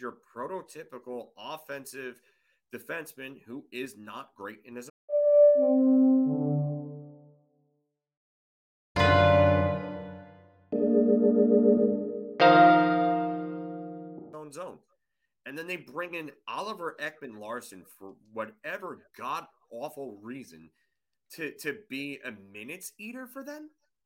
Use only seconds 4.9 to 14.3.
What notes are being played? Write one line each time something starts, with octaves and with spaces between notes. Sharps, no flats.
D5
C4
D3
F#2 D3 F4 B4 D5
G#3 A#3 D4
D#3 F3 C5 F5 A#5